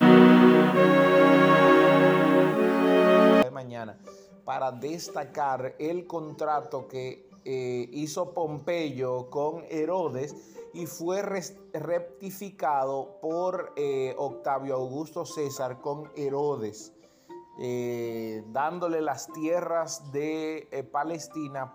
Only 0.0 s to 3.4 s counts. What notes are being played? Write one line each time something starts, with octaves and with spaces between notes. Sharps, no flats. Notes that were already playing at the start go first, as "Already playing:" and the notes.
Already playing: D#3 F#3 B3
D#3 F#3 C#4 C#5
F#3 A3 C#4 D#5